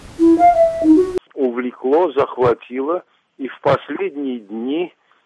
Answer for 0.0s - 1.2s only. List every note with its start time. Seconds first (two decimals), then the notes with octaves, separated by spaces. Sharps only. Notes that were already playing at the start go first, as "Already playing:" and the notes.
0.20 E4
0.38 F5
0.54 E5
0.83 D#4
0.96 F#4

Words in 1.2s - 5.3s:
увлекло, захватило. И в последние дни